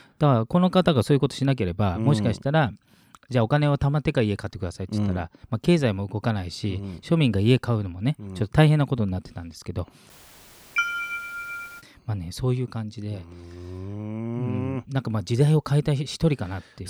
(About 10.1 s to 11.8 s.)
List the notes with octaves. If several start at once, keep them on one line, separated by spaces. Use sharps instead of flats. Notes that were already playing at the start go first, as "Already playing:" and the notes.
F6 D7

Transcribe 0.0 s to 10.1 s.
だからこの方がそういうことしなければ、うん。もしかしたらじゃあお金を貯まってから家買ってくださいって言ったら、まあ、経済も動かないし、うん。庶民が家買うのもね、うん。ちょっと大変なことになってたんですけど、